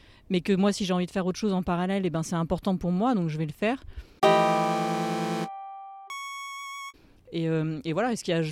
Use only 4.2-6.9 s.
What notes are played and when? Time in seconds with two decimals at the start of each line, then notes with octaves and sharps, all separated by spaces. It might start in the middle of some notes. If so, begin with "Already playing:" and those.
4.23 E3 F3 A3 G4 D#5 B5
6.10 C#6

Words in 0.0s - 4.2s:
mais que moi, si j'ai envie de faire autre chose en parallèle, et eh ben, c'est important pour moi, donc je vais le faire.